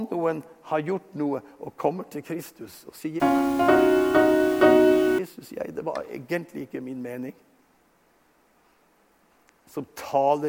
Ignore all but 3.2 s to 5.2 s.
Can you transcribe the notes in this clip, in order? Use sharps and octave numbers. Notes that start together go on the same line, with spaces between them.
C#4 F4
F4
D#4 F#4
D#4 F#4
D#4 F#4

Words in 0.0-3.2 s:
noen har gjort noe og kommer til Kristus og sier